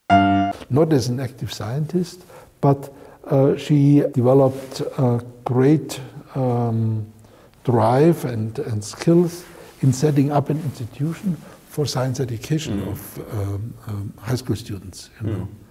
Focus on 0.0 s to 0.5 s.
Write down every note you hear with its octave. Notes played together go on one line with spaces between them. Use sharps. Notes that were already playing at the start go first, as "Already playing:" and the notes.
G2 F5